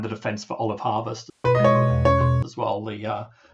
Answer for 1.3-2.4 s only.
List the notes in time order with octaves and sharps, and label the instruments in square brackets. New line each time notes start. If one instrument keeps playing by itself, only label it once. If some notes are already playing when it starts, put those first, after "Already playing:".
[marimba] B2 [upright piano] B4
[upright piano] D#5
[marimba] G#3 [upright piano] C#5
[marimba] B2
E2
[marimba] C#4 [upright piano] C#5
[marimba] B2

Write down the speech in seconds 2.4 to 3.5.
as well, the uh,